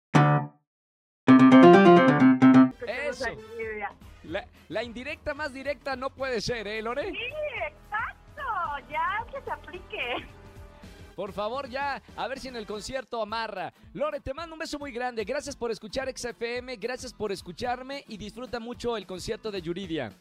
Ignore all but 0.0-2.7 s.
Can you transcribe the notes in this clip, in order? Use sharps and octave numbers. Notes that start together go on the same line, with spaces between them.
D2 D3
C3
C3
C3 C4
F3 F4
G3 G4
F3 F4
C3 C4
D2 D3
C3
C3
C3